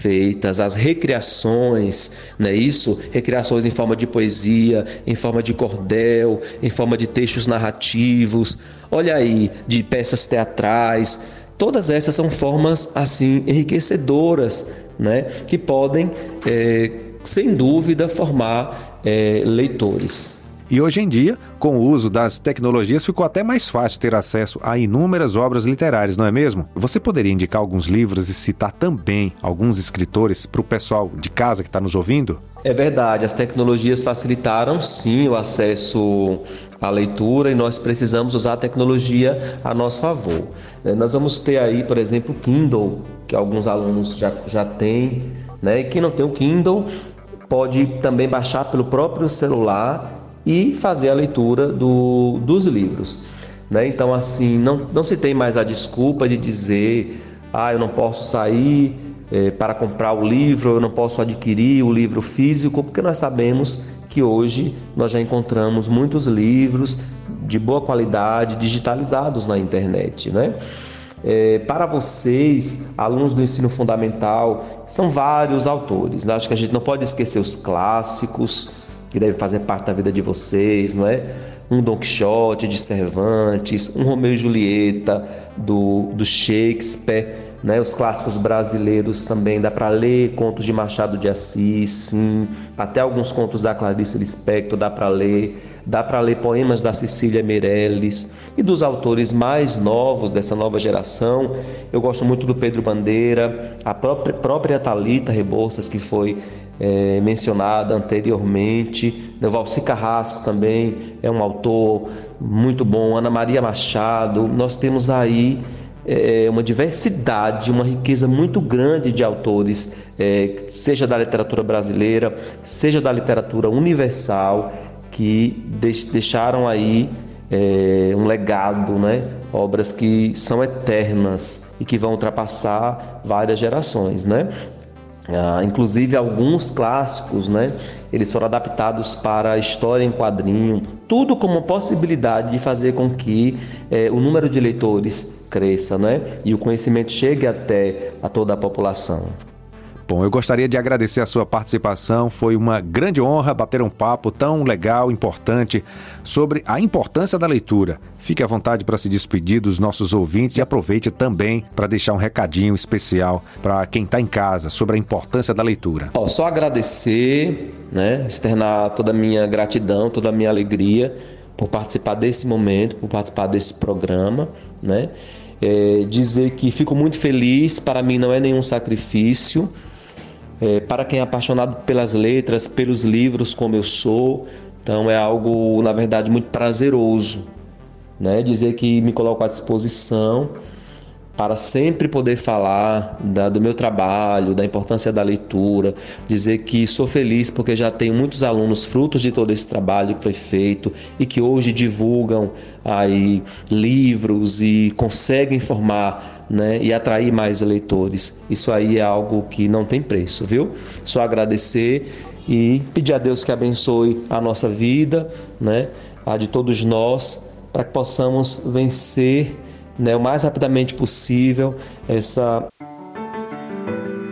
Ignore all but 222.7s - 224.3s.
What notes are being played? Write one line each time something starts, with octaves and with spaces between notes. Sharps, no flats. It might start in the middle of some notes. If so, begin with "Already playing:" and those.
D3
F#3
A3 A4
A3
D3
G3
A2 B4
G3